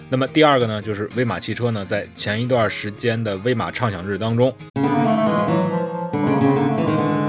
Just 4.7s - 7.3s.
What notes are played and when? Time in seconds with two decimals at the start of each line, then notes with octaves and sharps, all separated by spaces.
4.76 C#3
4.83 D3 B3
4.95 A#3
5.05 D#3 A3
5.17 A3
5.26 E3 G#3
5.38 F3
5.48 E3 F#3
5.70 F3
5.92 F3
6.13 D3 G3
6.24 G#3
6.27 C#3
6.34 A#3
6.41 C#3 C4
6.56 D3 A#3
6.70 A3
6.78 E3
6.84 D#3 G#3
6.98 D3